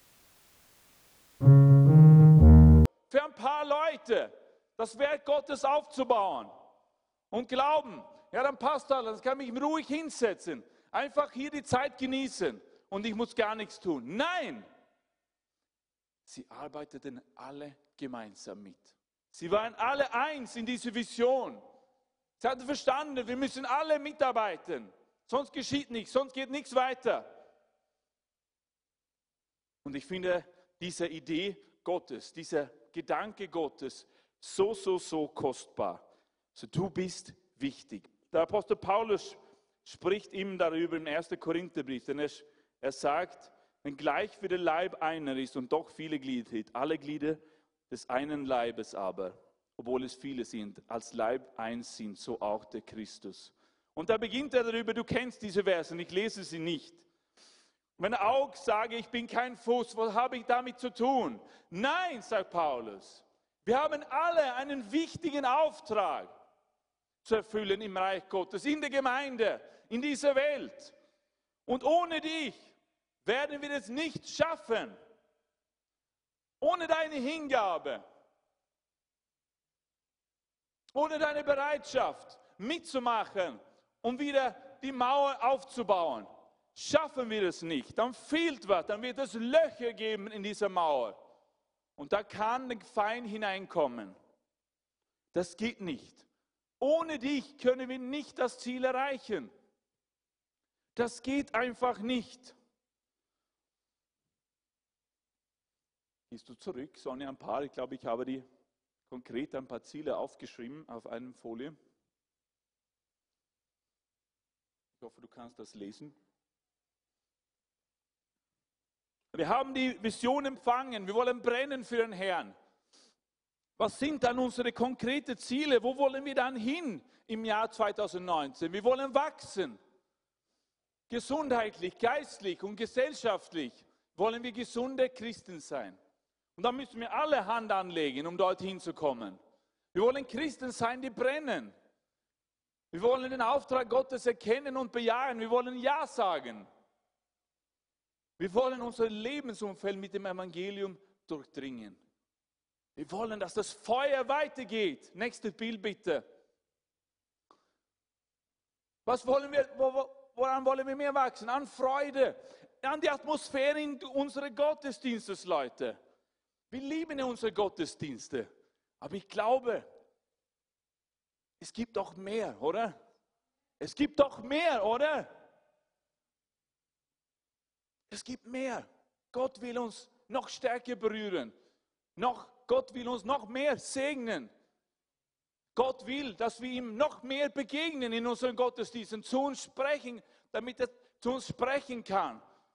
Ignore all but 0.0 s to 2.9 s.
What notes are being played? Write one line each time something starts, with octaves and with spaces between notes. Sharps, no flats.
C#3
D#3
D#2